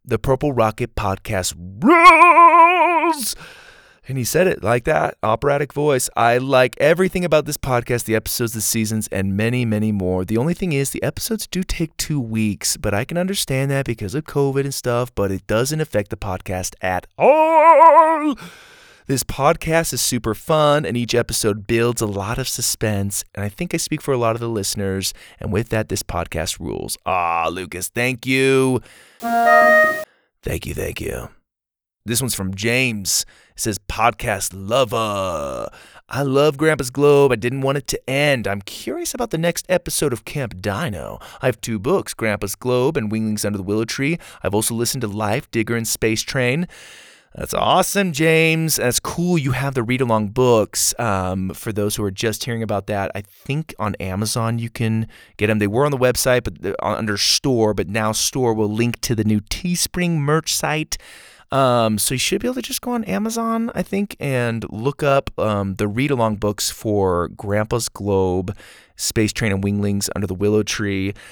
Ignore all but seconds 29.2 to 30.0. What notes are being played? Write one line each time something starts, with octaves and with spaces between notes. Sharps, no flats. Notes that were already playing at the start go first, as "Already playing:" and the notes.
A#3
D#5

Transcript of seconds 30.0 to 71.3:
Thank you, thank you. This one's from James. It says, Podcast lover. I love Grandpa's Globe. I didn't want it to end. I'm curious about the next episode of Camp Dino. I have two books, Grandpa's Globe and Winglings Under the Willow Tree. I've also listened to Life, Digger, and Space Train. That's awesome, James. That's cool. You have the read along books. Um, for those who are just hearing about that, I think on Amazon you can get them. They were on the website, but under store, but now store will link to the new Teespring merch site. Um, so you should be able to just go on Amazon, I think, and look up um, the read along books for Grandpa's Globe, Space Train, and Winglings Under the Willow Tree.